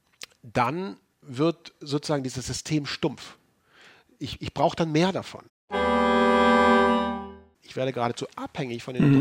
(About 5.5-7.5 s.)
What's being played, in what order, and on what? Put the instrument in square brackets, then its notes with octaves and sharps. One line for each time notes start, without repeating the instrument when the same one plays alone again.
[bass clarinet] D#2 [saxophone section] G3 B3 G#4